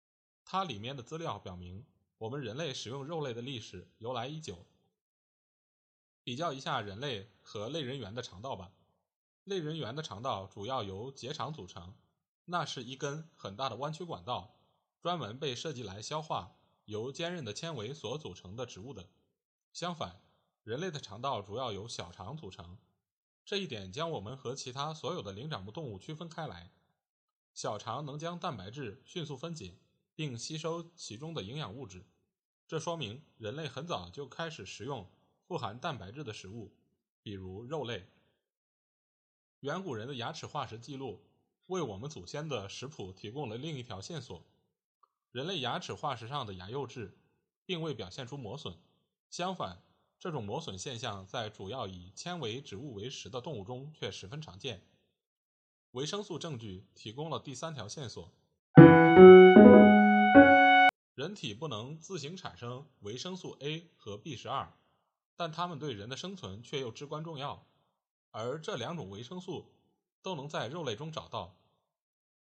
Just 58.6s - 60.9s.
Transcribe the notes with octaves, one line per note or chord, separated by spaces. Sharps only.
E3 F#5
F#3
G#3 F#5
B3
G#3
C#4 F#5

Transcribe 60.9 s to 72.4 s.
人体不能自行产生维生素 A 和 B 十二，但它们对人的生存却又至关重要。而这两种维生素都能在肉类中找到。